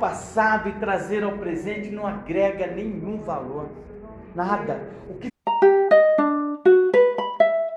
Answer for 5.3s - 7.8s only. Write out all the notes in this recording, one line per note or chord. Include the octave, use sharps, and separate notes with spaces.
A#5
G4
D#5
D4
F#4
B4
B5
E5